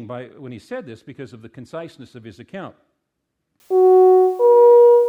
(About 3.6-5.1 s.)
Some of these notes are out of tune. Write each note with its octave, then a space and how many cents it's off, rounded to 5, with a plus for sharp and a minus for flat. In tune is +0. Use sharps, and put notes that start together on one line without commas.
F#4 +5
A#4 +45